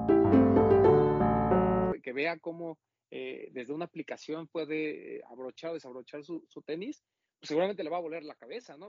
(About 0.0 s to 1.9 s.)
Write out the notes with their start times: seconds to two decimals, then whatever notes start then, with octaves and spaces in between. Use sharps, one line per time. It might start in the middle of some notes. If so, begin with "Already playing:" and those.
Already playing: A1
0.09 E4 G4
0.24 G2
0.32 A3 C4
0.56 A1 A4
0.70 G4
0.84 D3 F#4 A4
1.20 A1
1.51 F#3